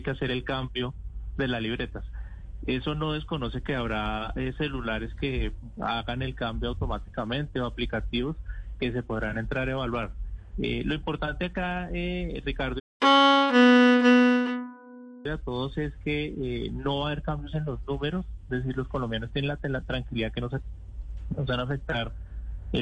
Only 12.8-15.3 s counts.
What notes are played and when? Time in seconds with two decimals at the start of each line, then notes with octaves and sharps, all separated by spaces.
13.01 C#4
13.52 B3
14.03 B3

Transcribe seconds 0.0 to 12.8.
que hacer el cambio de las libretas. Eso no desconoce que habrá eh, celulares que hagan el cambio automáticamente o aplicativos que se podrán entrar a evaluar. Eh, lo importante acá, eh, Ricardo,